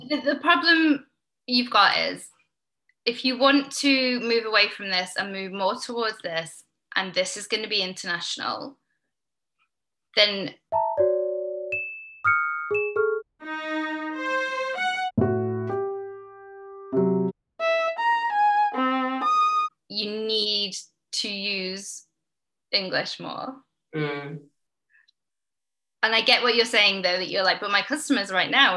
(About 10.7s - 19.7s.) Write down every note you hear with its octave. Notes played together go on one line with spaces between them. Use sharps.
E5 A5 A#5
F#4 C#5 D5
E7
D#6 F6 G6 C#7
G#4 E7
G#4 A4 C#6 F6
D#4
C5
F#5
A2 F#4
G4
C3 F#3
E5
A#5
G#5
C4
D#6